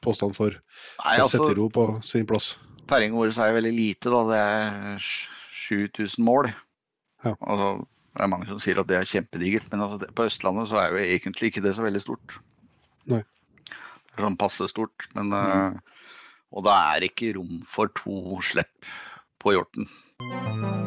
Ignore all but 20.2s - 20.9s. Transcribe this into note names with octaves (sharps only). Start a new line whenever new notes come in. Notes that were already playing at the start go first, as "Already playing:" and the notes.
Already playing: B2 C6
F#3 C4
C6
A2 D#6
E3 G3